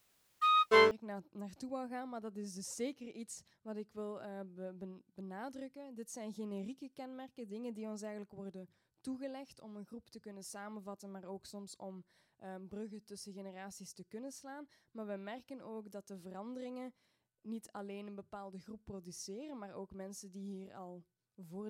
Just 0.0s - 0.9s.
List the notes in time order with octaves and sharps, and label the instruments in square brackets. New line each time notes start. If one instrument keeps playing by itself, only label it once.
[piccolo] D#6
[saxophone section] G2 A3 [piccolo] C6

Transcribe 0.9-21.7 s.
ik na naartoe wil gaan, maar dat is dus zeker iets wat ik wil be benadrukken. Dit zijn generieke kenmerken, dingen die ons eigenlijk worden toegelegd om een groep te kunnen samenvatten, maar ook soms om um, bruggen tussen generaties te kunnen slaan. Maar we merken ook dat de veranderingen niet alleen een bepaalde groep produceren, maar ook mensen die hier al voor,